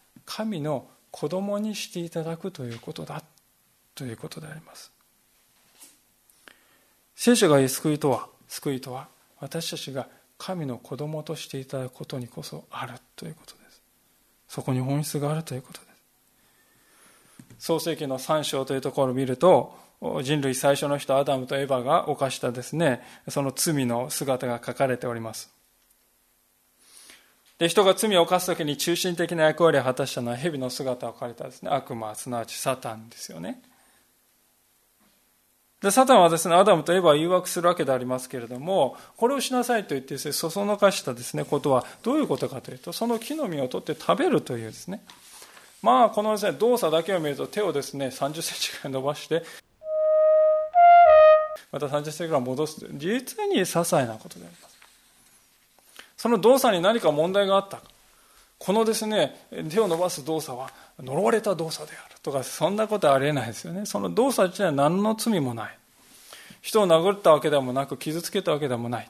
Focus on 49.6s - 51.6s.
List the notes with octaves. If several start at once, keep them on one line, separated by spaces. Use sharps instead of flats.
D#5
F5
D#5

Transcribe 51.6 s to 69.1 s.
また30センチぐらい戻す。実に些細なことであります。その動作に何か問題があったかこのですね、手を伸ばす動作は呪われた動作であるとか、そんなことはありえないですよね。その動作自体は何の罪もない。人を殴ったわけでもなく、傷つけたわけでもない。